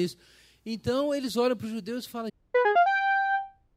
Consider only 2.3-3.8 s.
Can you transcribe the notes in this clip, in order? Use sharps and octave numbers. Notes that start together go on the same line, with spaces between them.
B4
G#4
F5
G5
G5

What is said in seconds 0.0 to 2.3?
isso. Então eles olham para os judeus e falam: